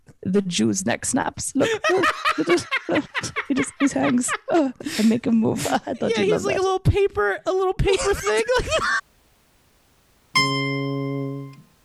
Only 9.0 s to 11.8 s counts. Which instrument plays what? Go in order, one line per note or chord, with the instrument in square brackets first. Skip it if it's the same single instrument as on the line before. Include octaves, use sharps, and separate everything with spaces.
[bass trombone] C#3 [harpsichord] C6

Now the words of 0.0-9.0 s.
the Jew's neck snaps. Look, look, look, he just he hangs. Uh, I make him move. I thought yeah, you'd he's like that. a little paper, a little paper thing.